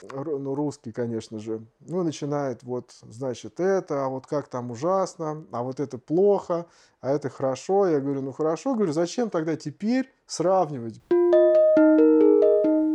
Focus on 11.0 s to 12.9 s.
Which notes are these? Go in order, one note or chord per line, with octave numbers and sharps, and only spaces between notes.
F4
D#5
D#5
D#4
A#4
G#4
D#5
D#4